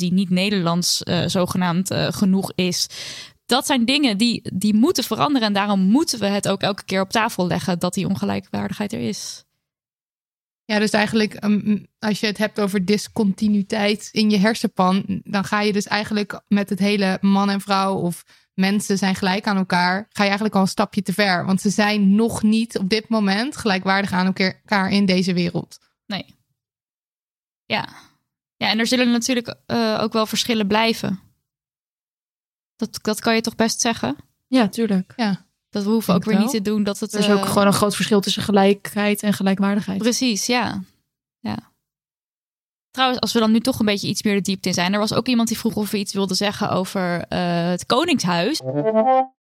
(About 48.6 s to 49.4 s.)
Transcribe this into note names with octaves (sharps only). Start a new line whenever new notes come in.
C3
D3
A3
A3
C4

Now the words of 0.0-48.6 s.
die niet Nederlands eh, zogenaamd eh, genoeg is. Dat zijn dingen die, die moeten veranderen en daarom moeten we het ook elke keer op tafel leggen dat die ongelijkwaardigheid er is. Ja, dus eigenlijk ehm, als je het hebt over discontinuïteit in je hersenpan, dan ga je dus eigenlijk met het hele man en vrouw of mensen zijn gelijk aan elkaar, ga je eigenlijk al een stapje te ver. Want ze zijn nog niet op dit moment gelijkwaardig aan elkaar in deze wereld. Nee. Ja. Ja, en er zullen natuurlijk eh, ook wel verschillen blijven. Dat, dat kan je toch best zeggen? Ja, tuurlijk. Ja. Dat we hoeven ook weer wel. niet te doen dat het... Er is eh, ook gewoon een groot verschil tussen gelijkheid en gelijkwaardigheid. Precies, ja. ja. Trouwens, als we dan nu toch een beetje iets meer de diepte in zijn. Er was ook iemand die vroeg of we iets wilden zeggen over eh, het Koningshuis.